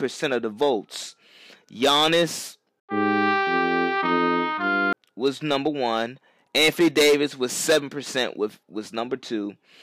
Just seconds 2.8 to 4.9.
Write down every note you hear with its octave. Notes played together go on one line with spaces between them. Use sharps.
G#2 G4
F2
F2 D#4
G2 F4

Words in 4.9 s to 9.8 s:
was number one. Anthony Davis was seven percent with was number two,